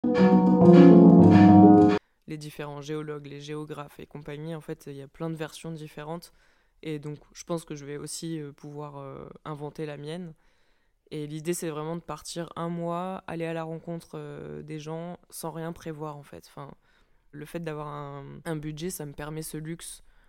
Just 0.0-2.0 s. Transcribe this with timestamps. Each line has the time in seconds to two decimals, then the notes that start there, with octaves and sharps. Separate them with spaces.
0.04 B3
0.18 F#3
0.32 B3
0.47 B3
0.61 F3
0.76 C#4
0.90 A3
1.05 F3
1.19 G#2
1.34 G#2
1.48 G#2
1.63 G#3
1.77 G#3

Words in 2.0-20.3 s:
les différents géologues, les géographes et compagnie. En fait, il y a plein de versions différentes. Et donc, je pense que je vais aussi euh, pouvoir euh, inventer la mienne. Et l'idée, c'est vraiment de partir un mois, aller à la rencontre euh, des gens sans rien prévoir, en fait. Enfin, le fait d'avoir un, budget, ça me permet ce luxe